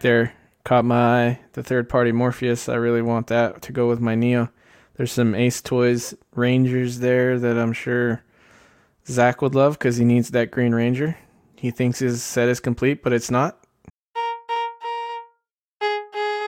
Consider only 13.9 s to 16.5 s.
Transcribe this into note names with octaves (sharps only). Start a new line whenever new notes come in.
A#4
A#4
A#4
G#4
G#4